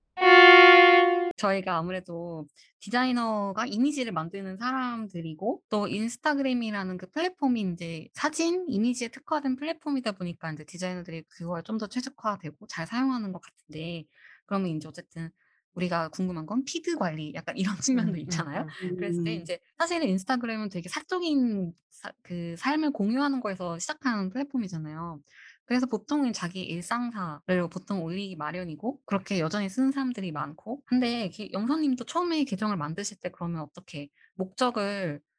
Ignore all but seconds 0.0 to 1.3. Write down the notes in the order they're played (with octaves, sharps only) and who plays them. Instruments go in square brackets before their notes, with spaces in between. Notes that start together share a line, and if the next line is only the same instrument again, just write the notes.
[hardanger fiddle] F4 F#4